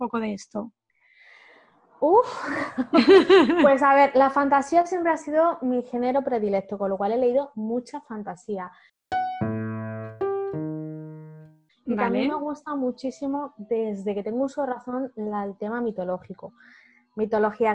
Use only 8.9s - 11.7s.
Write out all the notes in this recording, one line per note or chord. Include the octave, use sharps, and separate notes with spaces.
F#5
A2
G4
D#3